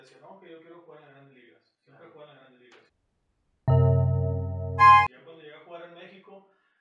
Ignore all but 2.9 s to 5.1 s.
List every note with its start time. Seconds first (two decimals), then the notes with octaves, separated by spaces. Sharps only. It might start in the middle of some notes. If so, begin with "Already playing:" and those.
3.68 F#2 C3
4.79 G#5 C6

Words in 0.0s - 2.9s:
decía, no, que yo quiero jugar en las grandes ligas, siempre claro. jugar en las grandes ligas.